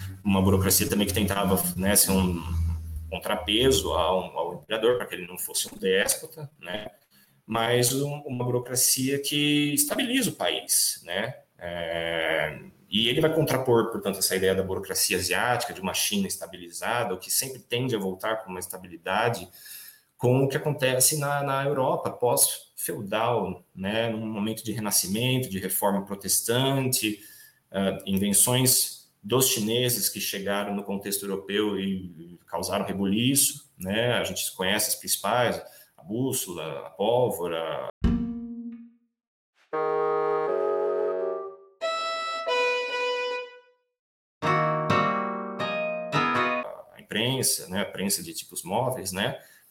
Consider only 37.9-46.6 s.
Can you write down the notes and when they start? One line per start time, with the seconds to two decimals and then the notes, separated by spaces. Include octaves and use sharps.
38.04 A#3 B3
39.73 D#3 G#4
40.48 F#2
41.19 G4
41.82 E5
42.48 B4
42.91 B4
44.42 D#3 A#3 C4 E4 F#4
44.90 G3 A#3 C4 F#4 E5
45.59 F3 D#5 G#5 A#5
46.12 B3 E4 G#4 A#4 B4 E5
46.34 F4 F#4 B4 D#5 F5